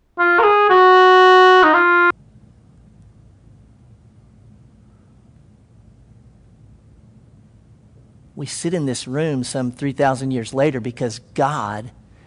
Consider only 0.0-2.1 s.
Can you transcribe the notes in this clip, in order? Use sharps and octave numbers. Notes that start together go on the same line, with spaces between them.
F4
A#4
G#4
F#4
D#4
F4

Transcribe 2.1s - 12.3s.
We sit in this room some 3,000 years later because God